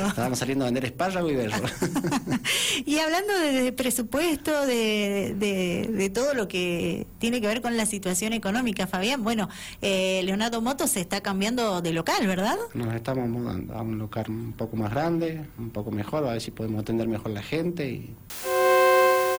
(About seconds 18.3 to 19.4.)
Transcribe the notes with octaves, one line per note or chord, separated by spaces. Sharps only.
F#4 C5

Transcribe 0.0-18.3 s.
Estábamos saliendo a vender espárrago y berro. y hablando de, de presupuesto, de, de- de todo lo que tiene que ver con la situación económica, Fabián, bueno, eh, Leonardo Motos se está cambiando de local, ¿verdad? Nos estamos mudando a un lugar un poco más grande, un poco mejor, a ver si podemos atender mejor a la gente y